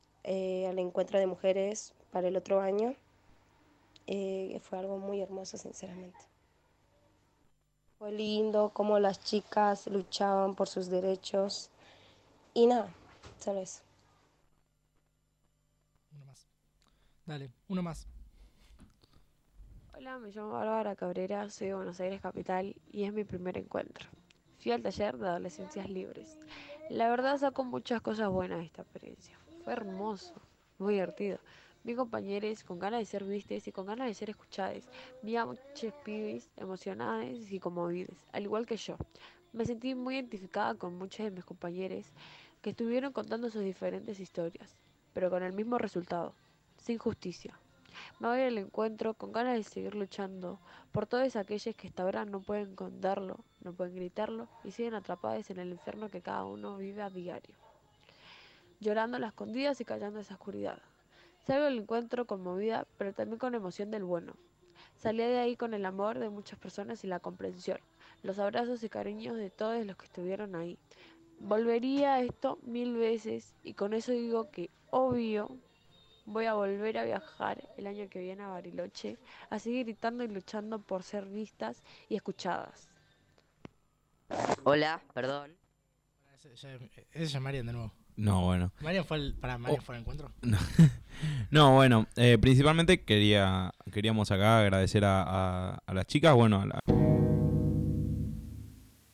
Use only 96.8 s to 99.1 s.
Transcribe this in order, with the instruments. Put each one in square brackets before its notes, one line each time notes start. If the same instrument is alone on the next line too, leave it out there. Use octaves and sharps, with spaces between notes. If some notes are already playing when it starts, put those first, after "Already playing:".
[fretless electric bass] G#1 D2 B2 D#3